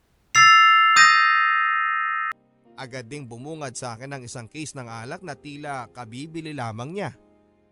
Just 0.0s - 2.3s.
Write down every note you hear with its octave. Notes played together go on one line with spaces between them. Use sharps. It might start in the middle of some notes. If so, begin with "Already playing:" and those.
E6 A6 C7 F7
D#6 G6 A#6 D#7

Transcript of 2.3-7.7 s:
Agad ding bumungad sa akin ang isang case ng alak na tila kabibili lamang niya.